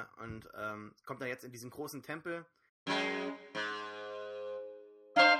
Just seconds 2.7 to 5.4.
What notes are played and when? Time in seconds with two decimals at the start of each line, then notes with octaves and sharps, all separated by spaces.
2.87 F#2 G#3
3.55 G#2
5.16 D4 C5 F5